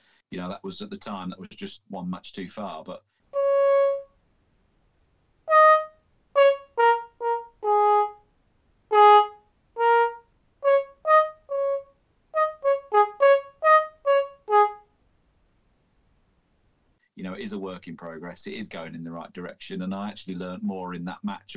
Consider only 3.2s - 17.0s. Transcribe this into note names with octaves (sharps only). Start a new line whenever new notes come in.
C#5
D#5
C#5
A#4
A#4
G#4
G#4
A#4
C#5
D#5
C#5
D#5
C#5
G#4
C#5
D#5
C#5
G#4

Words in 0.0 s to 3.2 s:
you know that was at the time that was just one match too far. But